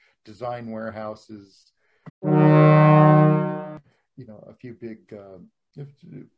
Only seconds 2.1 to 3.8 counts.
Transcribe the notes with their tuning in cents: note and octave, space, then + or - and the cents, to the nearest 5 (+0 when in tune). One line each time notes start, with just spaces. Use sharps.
D#3 -30 F#3 +0